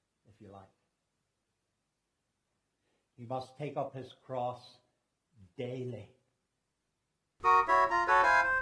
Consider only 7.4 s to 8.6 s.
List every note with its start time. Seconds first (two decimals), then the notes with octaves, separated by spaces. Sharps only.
7.44 F#4 A#4 D#6
7.68 E4 F#4 C#5 E5
7.91 F4 A#5
8.08 F#4 A4 B4 C#5
8.23 E4 C5 F5 G#5
8.44 C5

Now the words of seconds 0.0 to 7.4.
if you like. He must take up his cross daily